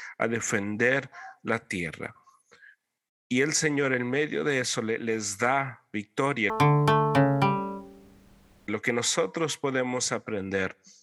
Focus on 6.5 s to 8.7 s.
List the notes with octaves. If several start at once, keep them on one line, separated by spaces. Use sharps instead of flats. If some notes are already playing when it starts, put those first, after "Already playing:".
Already playing: A3
D3
A3
C#3
G3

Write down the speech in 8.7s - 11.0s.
Lo que nosotros podemos aprender